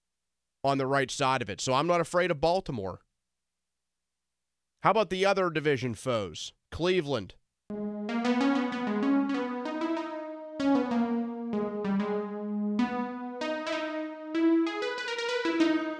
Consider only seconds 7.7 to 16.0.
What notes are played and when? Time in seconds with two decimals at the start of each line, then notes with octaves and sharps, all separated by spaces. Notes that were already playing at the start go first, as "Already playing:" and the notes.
Already playing: G#3
8.09 A#3
8.25 B3
8.41 C#4
8.55 B3
8.72 B3
8.87 G#3
9.03 C#4
9.29 C#4
9.34 B3
9.65 D#4
9.81 E4
9.97 D#4
10.60 C#4
10.75 B3
10.91 A#3
11.53 G#3
11.85 G3
12.00 G#3
12.79 B3
13.41 D#4
13.67 E4
13.72 D#4
14.35 E4
14.66 G#4
14.82 B4
14.98 B4
15.08 A#4
15.18 A#4
15.29 B4
15.45 E4
15.60 D#4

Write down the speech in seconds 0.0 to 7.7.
on the right side of it. So I'm not afraid of Baltimore. How about the other division foes? Cleveland.